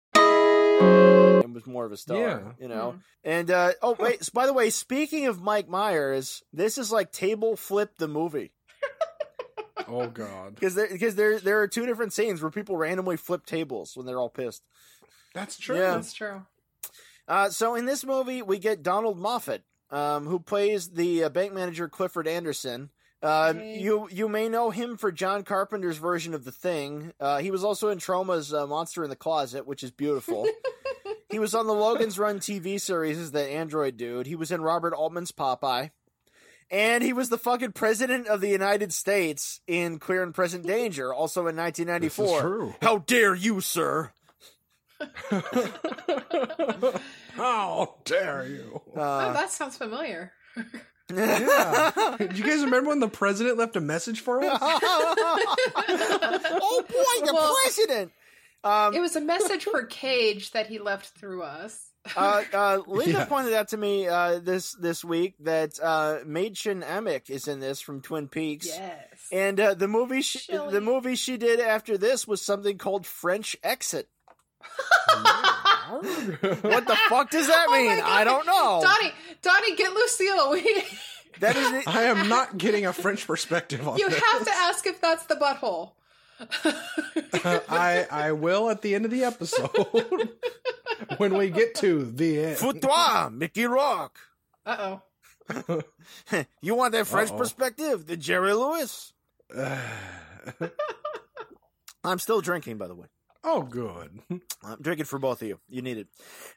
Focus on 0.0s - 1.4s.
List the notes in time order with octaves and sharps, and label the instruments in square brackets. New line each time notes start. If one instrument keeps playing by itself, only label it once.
[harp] E4 B5 [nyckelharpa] G#4 [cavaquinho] D#5
[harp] F#3 C#4 [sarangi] C5